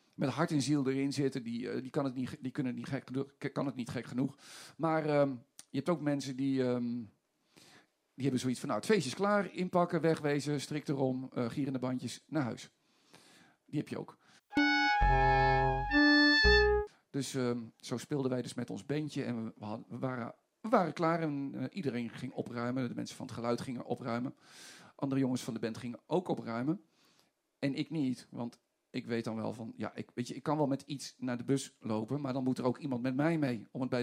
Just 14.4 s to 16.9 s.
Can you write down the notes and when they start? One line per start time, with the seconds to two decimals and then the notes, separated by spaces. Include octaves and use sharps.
14.57 D4 F#5 G#5
15.01 F#1 C3 A4
15.92 D4 A5
16.45 B1 G#4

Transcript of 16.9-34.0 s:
Dus ehm, zo speelden wij dus met ons bandje en we, we hadden- we waren, we waren klaar en iedereen ging opruimen. De mensen van het geluid gingen opruimen. Andere jongens van de band gingen ook opruimen. En ik niet, want ik weet dan wel van, ja, ik, weet je, ik kan wel met iets naar de bus lopen, maar dan moet er ook iemand met mij mee om het bij